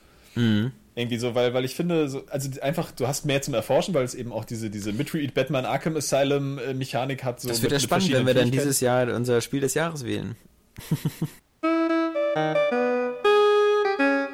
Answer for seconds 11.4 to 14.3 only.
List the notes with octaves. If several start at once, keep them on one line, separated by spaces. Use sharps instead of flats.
E4
E4
D5
D#3
D5
B3
G#4
G4
C#4